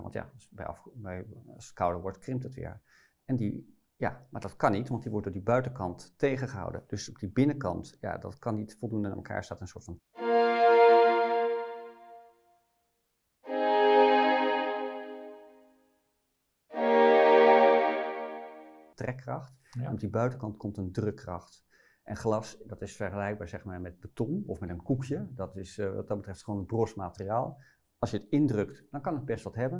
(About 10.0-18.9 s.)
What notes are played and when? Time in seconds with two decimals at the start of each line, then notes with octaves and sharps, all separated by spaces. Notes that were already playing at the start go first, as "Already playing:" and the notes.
10.19 A#3 F4 A#4 F5
13.48 C4 D#4 G#4
16.76 A#3 D#4 G4 C#5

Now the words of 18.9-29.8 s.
trekkracht. En op die buitenkant komt een drukkracht. En glas, dat is vergelijkbaar zeg maar, met beton of met een koekje. Dat is uh, wat dat betreft gewoon een bros materiaal. Als je het indrukt, dan kan het best wat hebben.